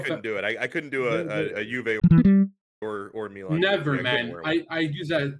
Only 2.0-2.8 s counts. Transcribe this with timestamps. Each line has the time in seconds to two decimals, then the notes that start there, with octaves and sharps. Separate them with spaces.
2.04 F3
2.11 E3
2.18 B3
2.25 G3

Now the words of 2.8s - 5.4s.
or or Milan. Never, I man. I, I use that,